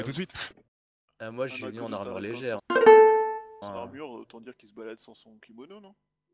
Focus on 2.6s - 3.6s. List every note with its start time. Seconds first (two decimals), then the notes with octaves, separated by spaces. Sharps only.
2.70 F4
2.75 C5
2.81 A#4
2.86 A4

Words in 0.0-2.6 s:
tout de suite. Ah, moi, je suis venu en armure légère.